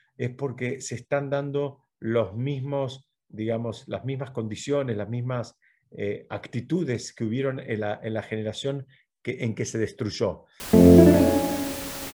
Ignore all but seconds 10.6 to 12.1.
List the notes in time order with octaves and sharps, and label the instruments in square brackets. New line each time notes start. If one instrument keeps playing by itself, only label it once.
[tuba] F2 [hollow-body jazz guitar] A3
[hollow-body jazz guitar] E4
D4
C#4